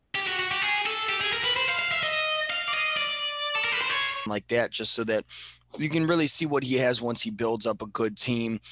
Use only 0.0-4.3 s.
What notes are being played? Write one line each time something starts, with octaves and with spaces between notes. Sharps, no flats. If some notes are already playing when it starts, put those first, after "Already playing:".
G4
F#4
F#4
G4
G#4
A4
G4
G#4
A#4
B4
C5
F5
F5
E5
D#5
F5
D5
D#5
D5
A4
A#4
B4
C5
C#5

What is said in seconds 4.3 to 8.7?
like that, just so that you can really see what he has once he builds up a good team.